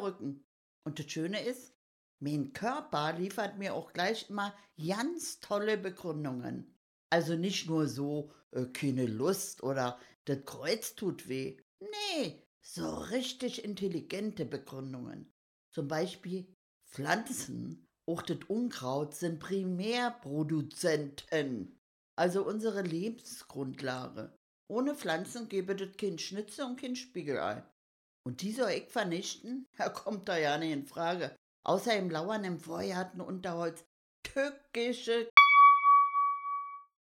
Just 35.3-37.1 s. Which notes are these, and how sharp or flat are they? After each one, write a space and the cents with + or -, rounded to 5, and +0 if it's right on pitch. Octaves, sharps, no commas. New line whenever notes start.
C#6 +40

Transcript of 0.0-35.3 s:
Rücken. Und das Schöne ist, mein Körper liefert mir auch gleich immer ganz tolle Begründungen. Also nicht nur so, äh, keine Lust oder das Kreuz tut weh. Nee, so richtig intelligente Begründungen. Zum Beispiel Pflanzen, auch das Unkraut, sind Primärproduzenten, also unsere Lebensgrundlage. Ohne Pflanzen gäbe das kein Schnitzel und kein Spiegelei. Und die soll ich vernichten? Er kommt da ja nicht in Frage. Außerdem lauern im Vorgarten Unterholz tückische